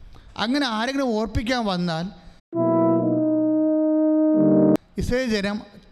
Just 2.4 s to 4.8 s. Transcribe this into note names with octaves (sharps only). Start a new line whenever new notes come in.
B2 F#3 A#3 E4
D#4
D3 G3 A#3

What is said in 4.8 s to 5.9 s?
ഇസ്രയേൽ ജനം